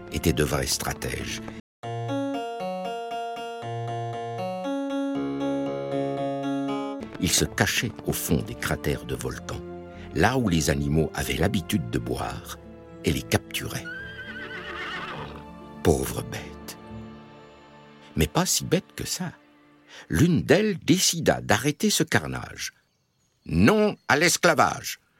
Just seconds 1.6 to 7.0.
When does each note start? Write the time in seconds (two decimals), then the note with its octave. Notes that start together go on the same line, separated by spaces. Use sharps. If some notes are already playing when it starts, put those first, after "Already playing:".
1.83 A#2
2.09 C#4
2.34 A#3
2.60 F#3
2.85 A#3
3.11 A#3
3.36 A#3
3.62 A#2
3.88 A#2
4.13 A#2
4.38 F#3
4.64 C#4
4.90 C#4
5.15 C#2
5.40 C#4
5.66 C#2
5.92 C#3
6.17 C#3
6.43 C#4
6.68 G#3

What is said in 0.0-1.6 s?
étaient de vrais stratèges.